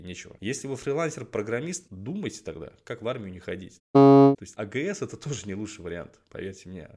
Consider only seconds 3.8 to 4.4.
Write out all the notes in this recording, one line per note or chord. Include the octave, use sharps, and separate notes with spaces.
C#3